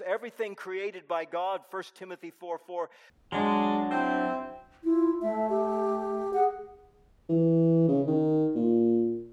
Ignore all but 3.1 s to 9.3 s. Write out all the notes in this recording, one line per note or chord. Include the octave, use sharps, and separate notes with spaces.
F#3 G#3 D4
C4 E4
E4 F4
A3 E5
G4
G#4 F#5
E3
C#3
D#3
A#2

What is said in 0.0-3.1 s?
Everything created by God, 1 Timothy 4 4,